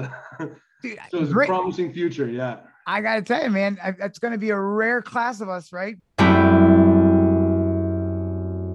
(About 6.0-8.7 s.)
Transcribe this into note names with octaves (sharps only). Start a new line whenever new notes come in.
F#2 G3 A3 C4 E4